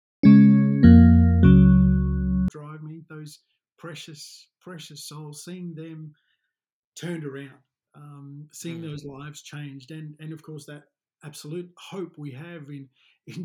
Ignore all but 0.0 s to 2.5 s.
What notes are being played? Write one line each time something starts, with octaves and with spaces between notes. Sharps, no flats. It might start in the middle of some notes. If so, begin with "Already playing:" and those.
C#3 G#3 C#4
F2 F3 A#3
C#2 C#3 F#3